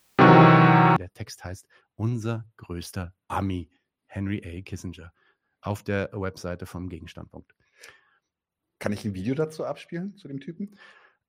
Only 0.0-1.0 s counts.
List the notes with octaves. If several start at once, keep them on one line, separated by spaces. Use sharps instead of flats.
C3 D#3 E3 F#3 C4 F#4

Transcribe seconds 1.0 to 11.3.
Der Text heißt Unser größter Ami, Henry A. Kissinger, auf der Webseite vom Gegenstandpunkt. Kann ich ein Video dazu abspielen, zu dem Typen?